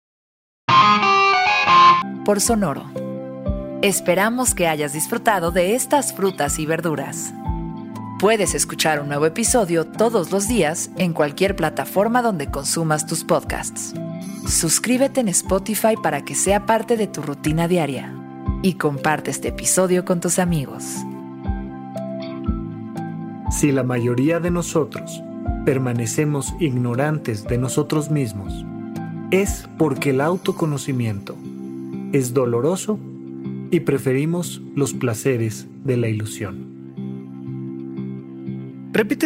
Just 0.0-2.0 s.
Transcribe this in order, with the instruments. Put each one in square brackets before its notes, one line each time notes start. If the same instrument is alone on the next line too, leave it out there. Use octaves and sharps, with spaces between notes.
[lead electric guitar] C3 F3
G#3
G4
F#5
C5 G#5
D2 F3